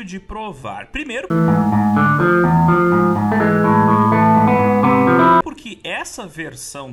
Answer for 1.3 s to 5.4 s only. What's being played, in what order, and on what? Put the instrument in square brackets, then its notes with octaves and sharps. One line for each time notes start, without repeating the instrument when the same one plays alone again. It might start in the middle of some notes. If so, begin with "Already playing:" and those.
Already playing: [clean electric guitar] E3 A3
G#2
G#2
D3
F3
E2
F3
G#2
G#2
A3
E3 G#3
A2
A2
E3 A3
G#2
B3
G#2
C3 B3
F3
E4